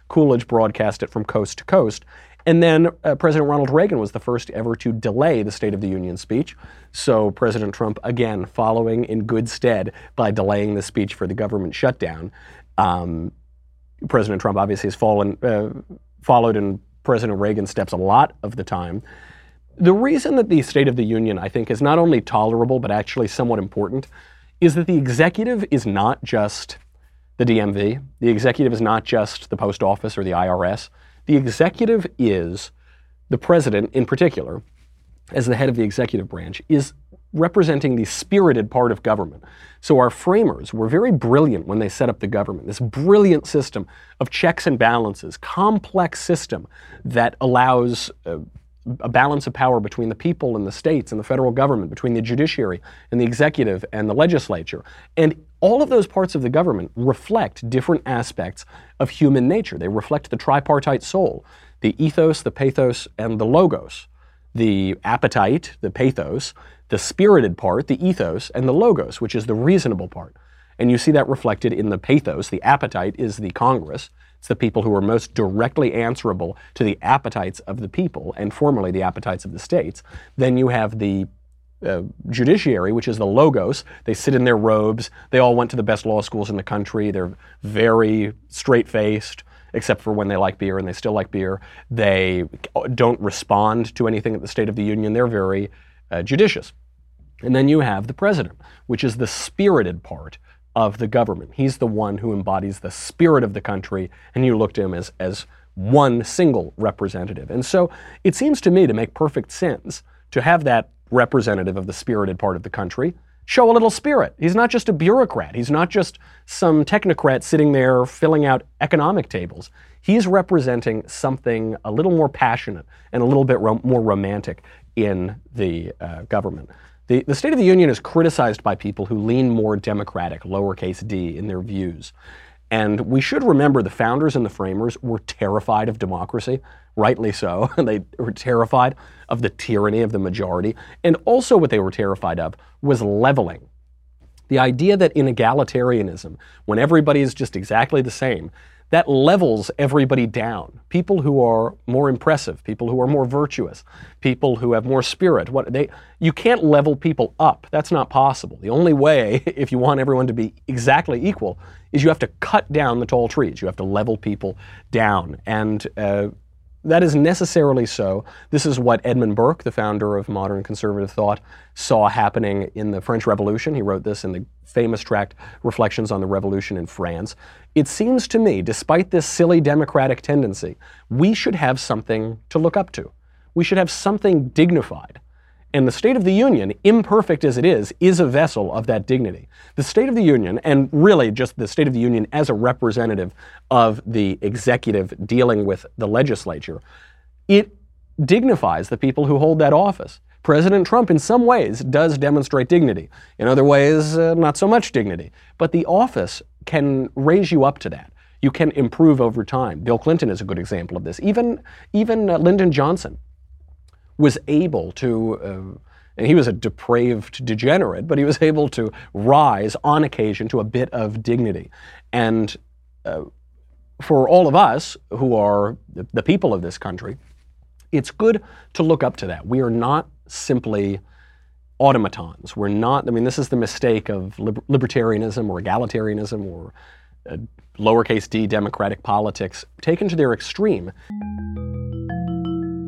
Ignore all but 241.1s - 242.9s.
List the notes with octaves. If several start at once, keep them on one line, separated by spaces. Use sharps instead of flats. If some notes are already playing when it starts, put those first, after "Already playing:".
Already playing: G#3
E2
E2
B2
B2
E4
F3
E4
E4
F3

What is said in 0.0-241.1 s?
Coolidge broadcast it from coast to coast. And then uh, President Ronald Reagan was the first ever to delay the State of the Union speech. So President Trump, again, following in good stead by delaying the speech for the government shutdown. Um, President Trump obviously has fallen, uh, followed in President Reagan's steps a lot of the time. The reason that the State of the Union, I think, is not only tolerable but actually somewhat important is that the executive is not just the DMV, the executive is not just the post office or the IRS. The executive is, the president in particular, as the head of the executive branch, is representing the spirited part of government. So our framers were very brilliant when they set up the government. This brilliant system of checks and balances, complex system that allows uh, a balance of power between the people and the states and the federal government, between the judiciary and the executive and the legislature. And all of those parts of the government reflect different aspects of human nature. They reflect the tripartite soul the ethos, the pathos, and the logos. The appetite, the pathos, the spirited part, the ethos, and the logos, which is the reasonable part. And you see that reflected in the pathos. The appetite is the Congress. It's the people who are most directly answerable to the appetites of the people and formerly the appetites of the states. Then you have the uh, judiciary, which is the logos. They sit in their robes. They all went to the best law schools in the country. They're very straight faced, except for when they like beer, and they still like beer. They don't respond to anything at the State of the Union. They're very uh, judicious. And then you have the president, which is the spirited part of the government. He's the one who embodies the spirit of the country, and you look to him as, as one single representative. And so it seems to me to make perfect sense to have that representative of the spirited part of the country, show a little spirit. He's not just a bureaucrat. He's not just some technocrat sitting there filling out economic tables. He's representing something a little more passionate and a little bit more romantic in the uh, government. The, the State of the Union is criticized by people who lean more democratic, lowercase d, in their views. And we should remember the founders and the framers were terrified of democracy, rightly so. they were terrified of the tyranny of the majority. And also, what they were terrified of was leveling. The idea that in egalitarianism, when everybody is just exactly the same, that levels everybody down. People who are more impressive, people who are more virtuous, people who have more spirit. What they you can't level people up. That's not possible. The only way, if you want everyone to be exactly equal, is you have to cut down the tall trees. You have to level people down, and uh, that is necessarily so. This is what Edmund Burke, the founder of modern conservative thought, saw happening in the French Revolution. He wrote this in the famous tract Reflections on the Revolution in France. It seems to me, despite this silly democratic tendency, we should have something to look up to. We should have something dignified. And the State of the Union, imperfect as it is, is a vessel of that dignity. The State of the Union, and really just the State of the Union as a representative of the executive dealing with the legislature, it dignifies the people who hold that office. President Trump, in some ways, does demonstrate dignity. In other ways, uh, not so much dignity. But the office can raise you up to that. You can improve over time. Bill Clinton is a good example of this. Even, even uh, Lyndon Johnson was able to, uh, and he was a depraved degenerate, but he was able to rise on occasion to a bit of dignity. And uh, for all of us who are the people of this country, it's good to look up to that. We are not simply automatons. We're not, I mean, this is the mistake of libertarianism or egalitarianism or uh, lowercase d democratic politics taken to their extreme.